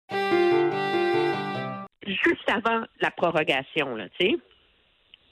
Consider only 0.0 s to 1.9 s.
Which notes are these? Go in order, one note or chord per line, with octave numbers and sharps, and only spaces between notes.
G3 G4
F4
D3
G3 G4
F4
D3
G3
C3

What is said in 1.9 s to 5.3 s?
juste avant la prorogation, là, tu sais.